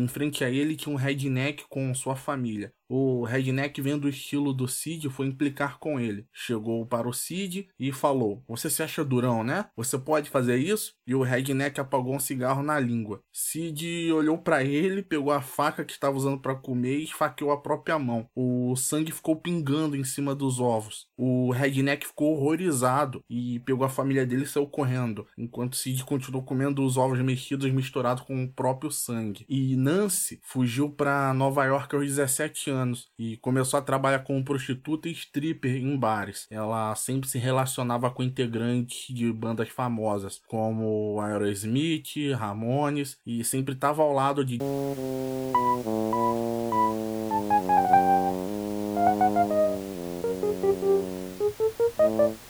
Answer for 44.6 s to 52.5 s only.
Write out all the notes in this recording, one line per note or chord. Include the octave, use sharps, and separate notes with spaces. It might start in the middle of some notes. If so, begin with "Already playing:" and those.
Already playing: C#3
C3
B2 B5
A2
A#2 B5
A2 B5
G#2 A5
G#5
F#2
G#5
G5
F#5
F#2 G5
G#2
F5
F#5
F#5
F5
D#5
G2
F2
F#2 A#4
G#4
G4
G4
G#4
A4
A#4
A2 D#5
D5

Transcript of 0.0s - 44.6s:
em frente a ele tinha um redneck com sua família. O redneck, vendo o estilo do Cid, foi implicar com ele. Chegou para o Cid e falou: Você se acha durão, né? Você pode fazer isso? E o redneck apagou um cigarro na língua. Cid olhou para ele, pegou a faca que estava usando para comer e esfaqueou a própria mão. O sangue ficou pingando em cima dos ovos. O redneck ficou horrorizado e pegou a família dele e saiu correndo, enquanto Cid continuou comendo os ovos mexidos misturados com o próprio sangue. E Nancy fugiu para Nova York aos 17 anos e começou a trabalhar como prostituta e stripper em bares. Ela sempre se relacionava com integrantes de bandas famosas, como Aerosmith, Ramones, e sempre estava ao lado de